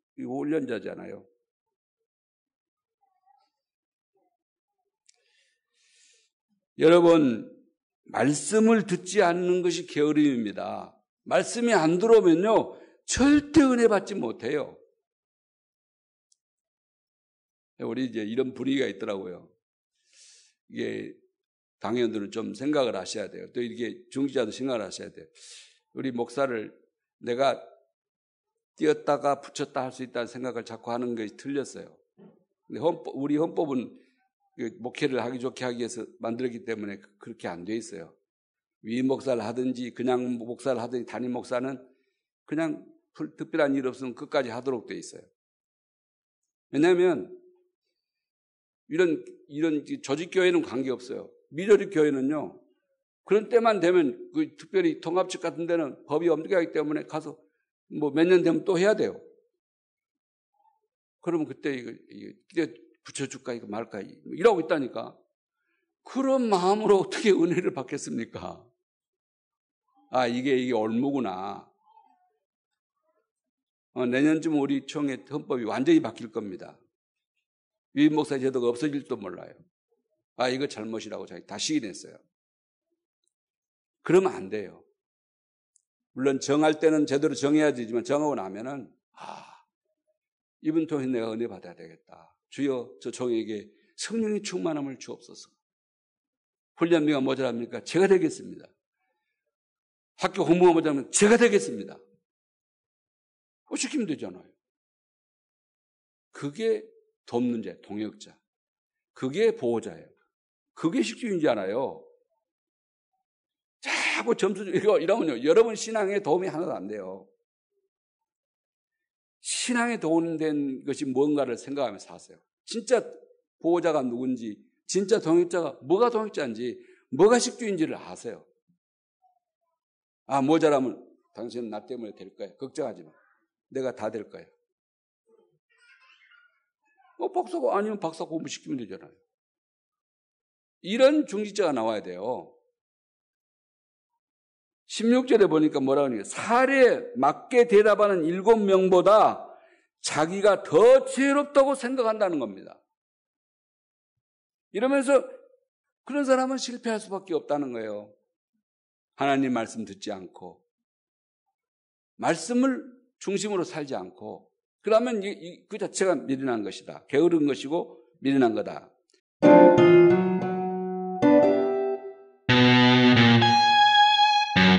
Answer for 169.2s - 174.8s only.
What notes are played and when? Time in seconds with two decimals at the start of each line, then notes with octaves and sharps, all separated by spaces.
169.42 F3 F#3 A3 C4 D4 D#4
169.77 E3 F4 D#5
170.10 F#3
170.42 F#3
171.22 B3 D4
171.43 G4 E5
172.49 B2
173.16 A#2
173.42 G#5
174.56 F#2